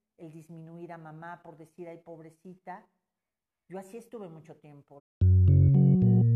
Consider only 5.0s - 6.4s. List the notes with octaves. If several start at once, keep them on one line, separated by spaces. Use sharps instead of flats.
F#2
C#3
F#3
A#2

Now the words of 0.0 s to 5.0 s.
el disminuir a mamá por decir, ay, pobrecita. Yo así estuve mucho tiempo.